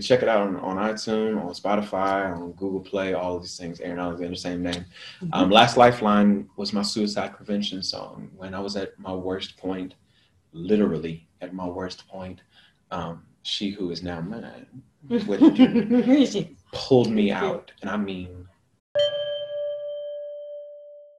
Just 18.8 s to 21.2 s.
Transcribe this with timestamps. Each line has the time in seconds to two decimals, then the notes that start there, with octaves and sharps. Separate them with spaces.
18.95 D5 G7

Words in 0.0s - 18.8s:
Check it out on, on iTunes, on Spotify, on Google Play, all of these things. Ayron Alexander, same name. Um, Last Lifeline was my suicide prevention song. When I was at my worst point, literally at my worst point, um, she who is now mine with pulled me out, and I mean